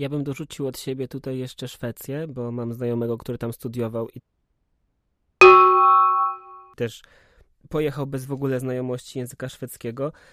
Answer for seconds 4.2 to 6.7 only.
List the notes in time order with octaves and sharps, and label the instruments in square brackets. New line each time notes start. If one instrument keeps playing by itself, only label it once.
[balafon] F#4 [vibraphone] G5 C#6 E6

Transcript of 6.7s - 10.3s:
też pojechał bez w ogóle znajomości języka szwedzkiego.